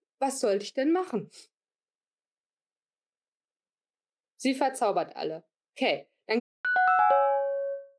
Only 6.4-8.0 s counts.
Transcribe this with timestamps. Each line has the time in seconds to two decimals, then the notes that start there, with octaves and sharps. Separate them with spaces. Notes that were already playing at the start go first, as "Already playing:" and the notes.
6.65 F#6
6.76 F#5
6.88 E6
6.99 G#5
7.10 C#5